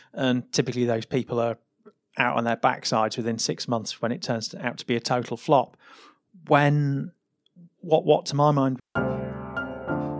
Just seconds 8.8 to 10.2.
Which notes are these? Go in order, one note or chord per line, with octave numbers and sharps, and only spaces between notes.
D2 C3 G3 C4 F6
F6
F2 D3 A3 D4 F6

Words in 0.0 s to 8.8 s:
And typically, those people are out on their backsides within six months when it turns out to be a total flop. When what, what to my mind